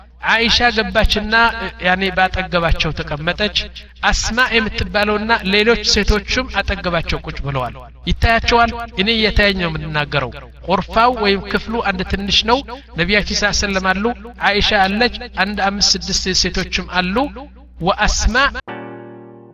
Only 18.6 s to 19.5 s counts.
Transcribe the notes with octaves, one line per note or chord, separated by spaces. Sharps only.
A#2 G3 C#4 F#5 A5